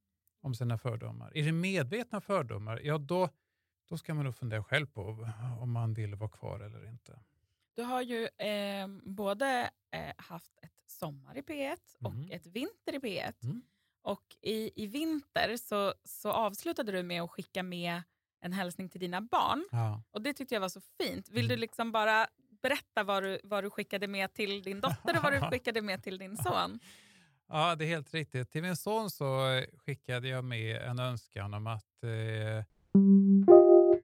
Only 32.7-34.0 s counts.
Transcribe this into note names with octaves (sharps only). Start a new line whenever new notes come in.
G3
F4 G4 D#5